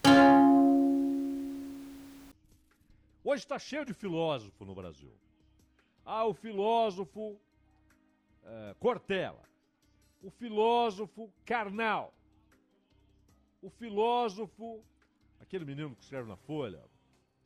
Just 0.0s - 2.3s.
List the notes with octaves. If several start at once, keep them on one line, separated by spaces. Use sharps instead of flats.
C#4 F4